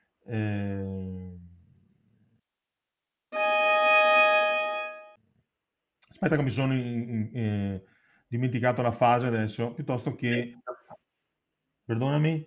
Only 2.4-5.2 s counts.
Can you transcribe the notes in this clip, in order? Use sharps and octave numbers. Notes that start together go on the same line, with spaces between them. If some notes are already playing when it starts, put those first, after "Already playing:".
D#5 G#5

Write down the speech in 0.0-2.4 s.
eh,